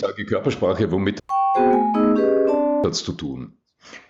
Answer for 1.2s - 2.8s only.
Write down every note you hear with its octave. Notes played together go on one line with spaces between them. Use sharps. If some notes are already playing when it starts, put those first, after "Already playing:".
G5 C#6
B3 C4 F#4 G#4 C5 G5
A3 G#5
A3 B3 D#4 G#4 D#5 E6
C#4 G4 G#4 B4 D#5
C4 D4 D5 A5